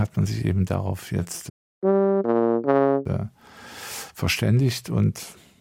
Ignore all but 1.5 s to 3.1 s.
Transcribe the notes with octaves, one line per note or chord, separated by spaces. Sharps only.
G3
A#2
C#3